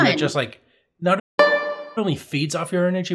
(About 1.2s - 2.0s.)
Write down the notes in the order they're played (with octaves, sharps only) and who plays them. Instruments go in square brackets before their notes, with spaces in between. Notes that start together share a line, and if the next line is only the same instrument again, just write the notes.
[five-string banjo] D5